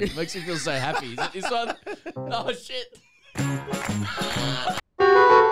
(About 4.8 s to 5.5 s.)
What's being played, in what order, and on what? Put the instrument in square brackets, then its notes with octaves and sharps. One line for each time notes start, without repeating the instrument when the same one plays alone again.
[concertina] F#4 [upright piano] G4
[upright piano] G#4 [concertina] B4
[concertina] F#4 [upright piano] A4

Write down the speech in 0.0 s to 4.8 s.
It makes me feel so happy. Is it this one? Oh shit.